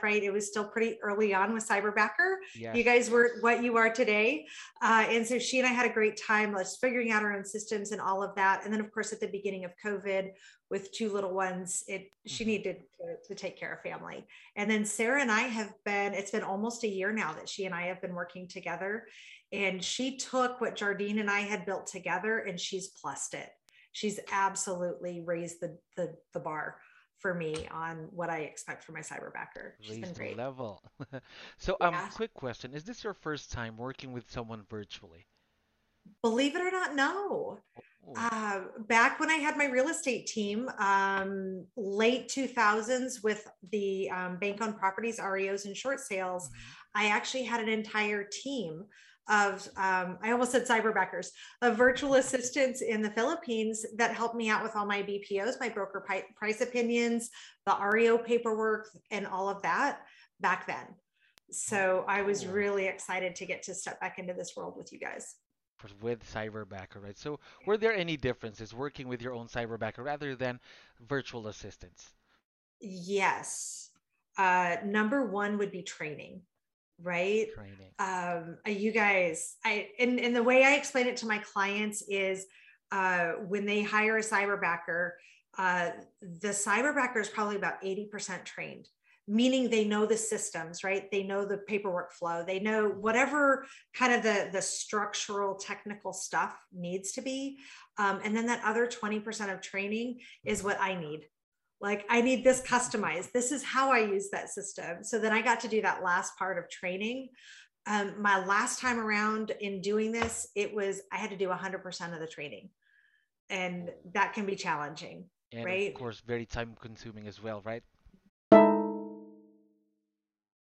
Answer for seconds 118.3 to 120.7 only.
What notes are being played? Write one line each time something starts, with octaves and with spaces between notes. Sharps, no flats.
G#3 D#4 E4 A4 E5